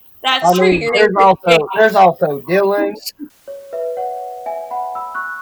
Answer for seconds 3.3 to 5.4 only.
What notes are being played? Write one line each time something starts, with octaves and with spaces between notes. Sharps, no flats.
C#5
B4 E5
C#5 F#5
E5 G#5
F#5 B5
B5 E6
C#6 F#6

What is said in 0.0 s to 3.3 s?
That's I true. mean, there's also there's also Dylan's,